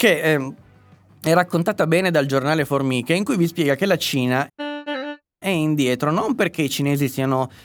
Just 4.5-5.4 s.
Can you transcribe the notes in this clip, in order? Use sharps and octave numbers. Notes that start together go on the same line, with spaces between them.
D4
D4
C4
D4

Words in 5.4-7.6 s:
è indietro non perché i cinesi siano